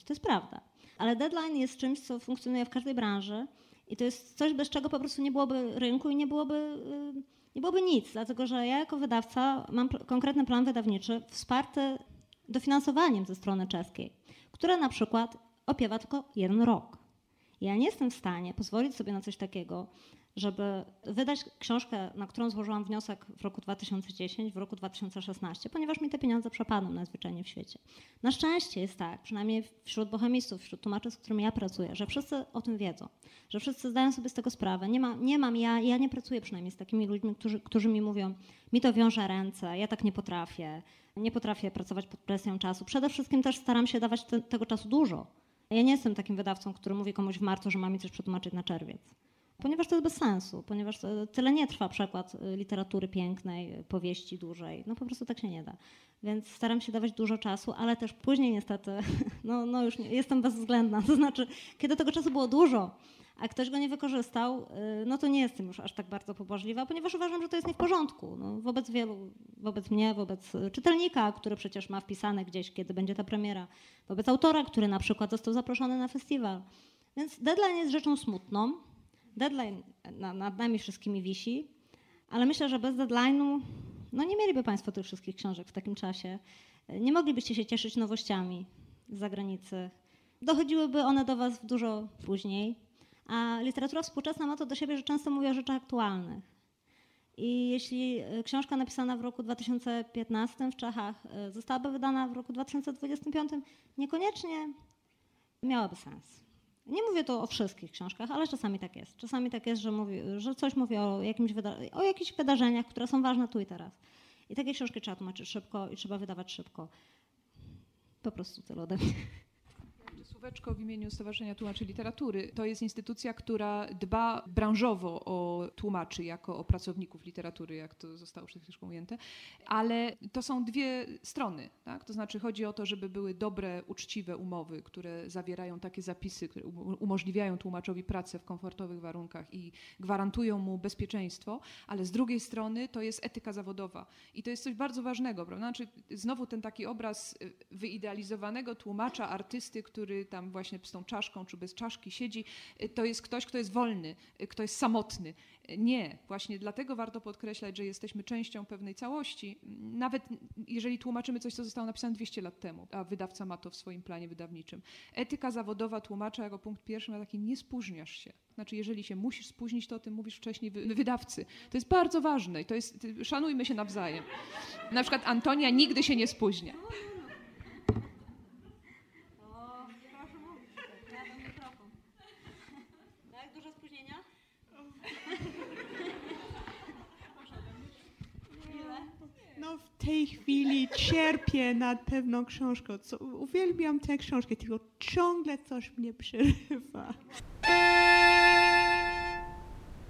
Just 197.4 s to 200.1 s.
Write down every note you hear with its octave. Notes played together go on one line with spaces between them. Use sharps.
F4 A5